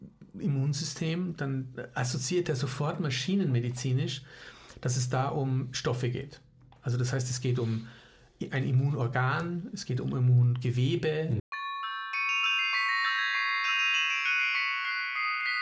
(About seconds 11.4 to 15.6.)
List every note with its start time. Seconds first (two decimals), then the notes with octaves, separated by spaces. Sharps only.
11.52 C#6 A6
11.83 E6 G6
12.13 C#6 C#7 D#7
12.29 D#7 F7
12.43 E6 G6 D#7 F7
12.59 C7
12.73 C#6 B6
12.89 A#6
13.04 E6 G6 A6
13.19 G#6
13.34 C#6 C7
13.49 C7
13.64 E6 G6 D#7 F7
13.79 D#7 F7
13.94 C#6 E7 F#7
14.10 D7 E7
14.25 F#6 C#7 D#7
14.39 C7 D7
14.55 C#6 B6 C#7
14.85 F#6 C7
15.15 D#6 C7
15.41 C7
15.46 F#6 B6